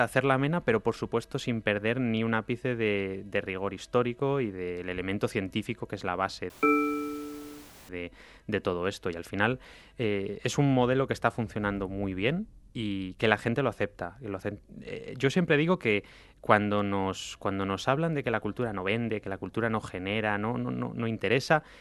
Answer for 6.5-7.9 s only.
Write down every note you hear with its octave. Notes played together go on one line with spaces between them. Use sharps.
D4 A4 E6 D7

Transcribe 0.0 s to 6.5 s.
hacerla amena, pero por supuesto sin perder ni un ápice de, rigor histórico y del elemento científico que es la base